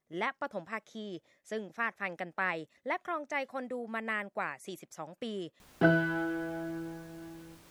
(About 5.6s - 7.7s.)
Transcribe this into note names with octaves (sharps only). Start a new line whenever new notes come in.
E3 E5 F#6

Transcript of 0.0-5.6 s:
และปฐมภาคีซึ่งฟาดฟันกันไปและครองใจคนดูมานานกว่า 42 ปี